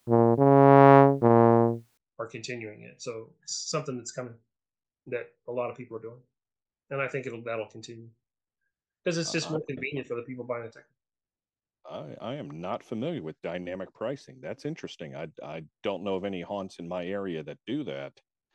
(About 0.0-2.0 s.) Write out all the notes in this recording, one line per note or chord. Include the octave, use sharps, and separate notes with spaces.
A#2
C#3
A#2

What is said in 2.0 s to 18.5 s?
are continuing it, so it's something that's coming that a lot of people are doing, and I think it'll that'll continue because it's just more convenient for the people buying ticket. I, I am not familiar with dynamic pricing. That's interesting. I, I don't know of any haunts in my area that do that.